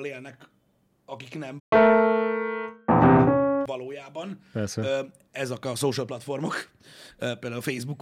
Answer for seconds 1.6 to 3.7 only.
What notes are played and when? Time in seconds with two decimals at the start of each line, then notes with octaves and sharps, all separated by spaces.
1.72 A3 A#4
2.88 A#1 E2
3.02 A#1 E2 C3
3.27 C#4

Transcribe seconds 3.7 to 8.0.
valójában. Persze. Ezek a social platformok, például Facebook